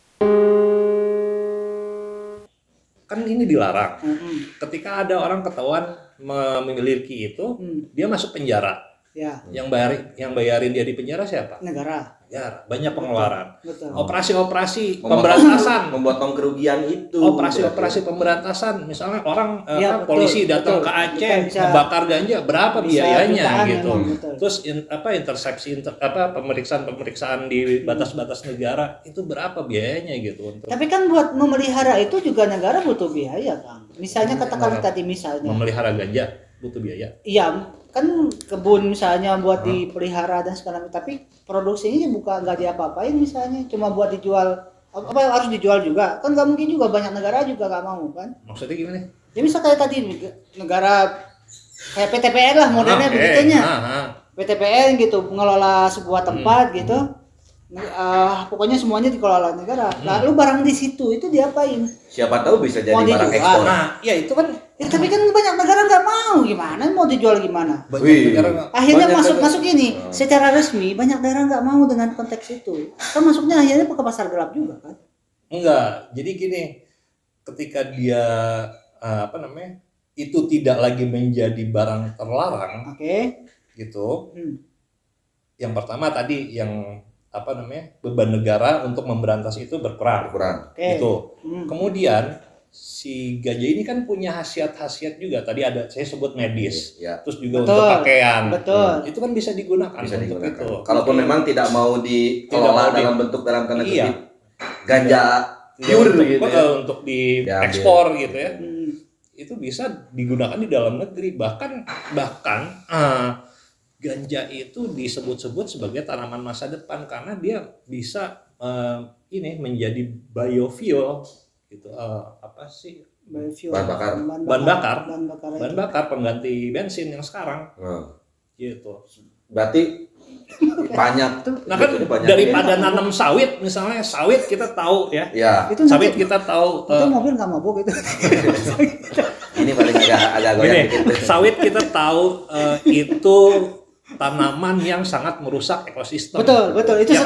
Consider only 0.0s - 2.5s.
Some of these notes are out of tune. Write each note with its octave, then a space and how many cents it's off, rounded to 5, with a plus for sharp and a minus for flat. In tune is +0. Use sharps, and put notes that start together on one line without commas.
G#3 +0 G4 +0